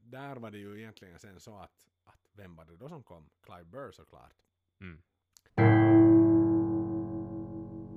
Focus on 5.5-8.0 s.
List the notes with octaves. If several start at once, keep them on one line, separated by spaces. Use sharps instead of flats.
F#1 A2 E4 G6 B6 C7